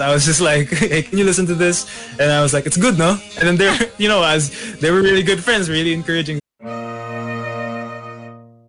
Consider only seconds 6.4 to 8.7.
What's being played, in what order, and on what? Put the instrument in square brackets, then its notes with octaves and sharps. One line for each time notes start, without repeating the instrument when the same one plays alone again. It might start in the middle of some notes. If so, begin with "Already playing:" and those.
[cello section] A#2 D#5